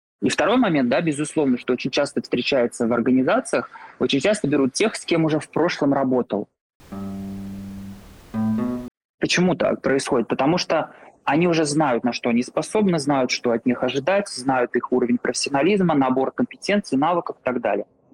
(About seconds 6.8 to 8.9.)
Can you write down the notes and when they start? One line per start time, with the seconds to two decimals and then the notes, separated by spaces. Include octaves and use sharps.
6.92 G2
8.34 A2
8.58 B2